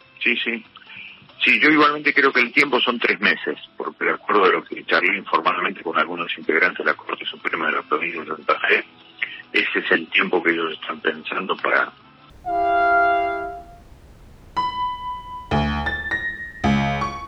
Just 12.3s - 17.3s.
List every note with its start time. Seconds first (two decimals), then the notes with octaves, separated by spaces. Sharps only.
12.47 E4 G4 F5
14.57 B5
15.51 D2
15.86 A6
16.11 A#6
16.64 C#2
17.01 C#6